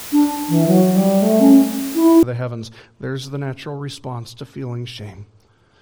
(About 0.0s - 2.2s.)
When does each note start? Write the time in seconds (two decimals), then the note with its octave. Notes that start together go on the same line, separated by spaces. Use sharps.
0.12 D4
0.48 E3
0.67 F#3
0.94 G3
1.21 A3
1.40 C#4
1.95 E4